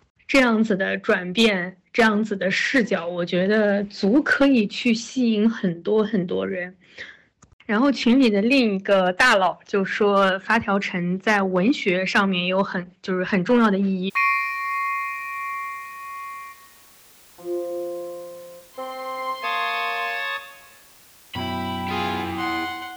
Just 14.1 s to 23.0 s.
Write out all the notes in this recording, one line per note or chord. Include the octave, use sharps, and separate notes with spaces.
C#6 A#6 C7 D7 D#7
F3
C4 C6
A#3 C#5 A5 D#6
F#2 B2 E4 G5 B5
E4 F4 G#4 G#5
F#5 C6